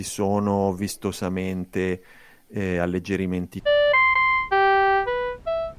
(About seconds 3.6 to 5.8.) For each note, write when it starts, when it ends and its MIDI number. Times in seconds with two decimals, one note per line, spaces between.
3.66 3.89 74
3.93 4.10 84
4.16 4.42 84
4.52 5.02 67
5.07 5.32 71
5.47 5.68 76